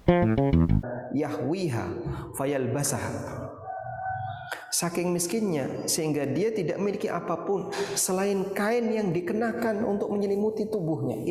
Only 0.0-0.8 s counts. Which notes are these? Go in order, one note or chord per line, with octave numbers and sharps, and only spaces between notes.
F3
A2
C#3
E2
G#1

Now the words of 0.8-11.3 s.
yahwiha fayalbasah saking miskinnya sehingga dia tidak memiliki apa pun selain kain yang dikenakan untuk menyelimuti tubuhnya